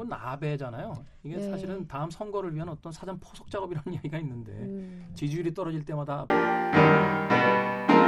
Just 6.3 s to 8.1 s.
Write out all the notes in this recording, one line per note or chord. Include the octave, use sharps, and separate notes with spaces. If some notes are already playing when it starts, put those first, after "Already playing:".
Already playing: F3 A#3 D4 G4
F#2 D#3 G3
B2 G3 B3
F3 G#3 C4 F4 A#4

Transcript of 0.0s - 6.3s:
건 나베잖아요. 이게 네. 사실은 다음 선거를 위한 어떤 사전 포석 작업이라는 이야기가 있는데 음. 지지율이 떨어질 때마다